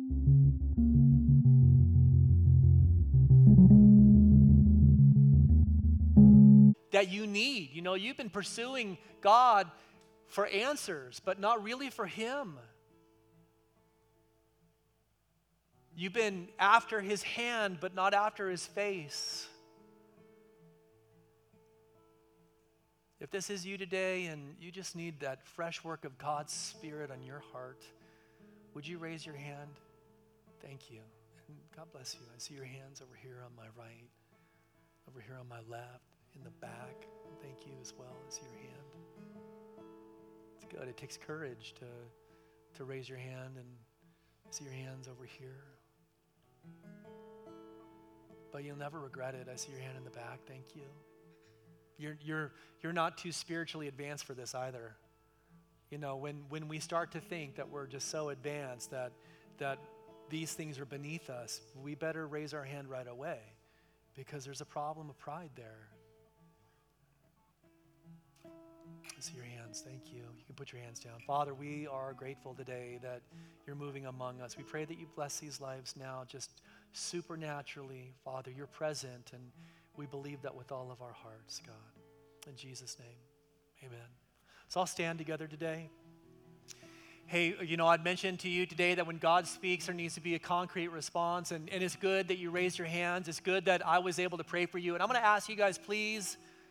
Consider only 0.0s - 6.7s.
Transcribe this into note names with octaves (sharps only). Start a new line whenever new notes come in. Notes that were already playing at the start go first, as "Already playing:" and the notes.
Already playing: C4
C#2
C#3
C#2
C#2
C#2 A#3
C#3
C#2
C#3
C3
F2
F2
C3
F2
F2
C3
F2
C#2
C#2
C3
C3
C#2 G#3
F#3
C3
G#3
C3
C#2
D#2
C#3
D#2
D#2
C#3
C#3
C#3
D#2
D#2
D#2
D#2
D#2
C#3 G#3
C#3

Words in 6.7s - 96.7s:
that you need. You know, you've been pursuing God for answers, but not really for Him. You've been after His hand, but not after His face. If this is you today and you just need that fresh work of God's Spirit on your heart, would you raise your hand? Thank you. And God bless you. I see your hands over here on my right, over here on my left, in the back. Thank you as well as your hand. It's good. It takes courage to, to raise your hand and see your hands over here. But you'll never regret it. I see your hand in the back. Thank you. You're, you're, you're not too spiritually advanced for this either. You know, when, when we start to think that we're just so advanced that, that these things are beneath us, we better raise our hand right away because there's a problem of pride there. I see your hands. Thank you. You can put your hands down. Father, we are grateful today that you're moving among us. We pray that you bless these lives now just supernaturally. Father, you're present, and we believe that with all of our hearts, God. In Jesus' name, amen. So I'll stand together today. Hey, you know, I'd mentioned to you today that when God speaks, there needs to be a concrete response. And, and it's good that you raised your hands. It's good that I was able to pray for you. And I'm going to ask you guys, please